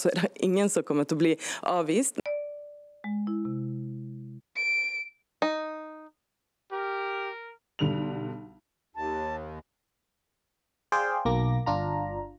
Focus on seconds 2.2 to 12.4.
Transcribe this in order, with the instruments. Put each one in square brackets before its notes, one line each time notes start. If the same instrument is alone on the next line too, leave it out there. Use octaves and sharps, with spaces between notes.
[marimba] D5
G#3
E4
C3
[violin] D7
[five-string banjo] D#4
[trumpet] G4 [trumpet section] A#4
[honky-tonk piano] B1 D3 G3 F7
[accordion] D#2 [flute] A5
[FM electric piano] G#4 C5 D5 F5 G5
B1 A#3 D6 A#6
G1 D4 F4 A#5